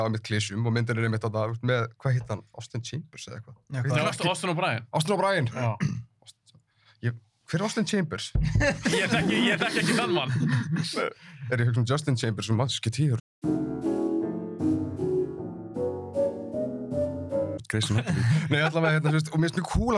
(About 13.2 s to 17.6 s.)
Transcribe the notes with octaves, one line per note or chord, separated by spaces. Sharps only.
D2 C3 F3 A3 D#4
B2 G#3 C#4 E4 F#4
G#2 F3 A3
G1 F2 C3 D#3 D#4
D#2 C#3 E3 F#4
B1 A2 F3
F#2 C#3 F#3 A#3 B4
A2 F#3 A#3 D4 G4 C#5
C2 B2 G#3 B3 D#5
F#1 F2 D3 D5
G2 D#3 G3 C#5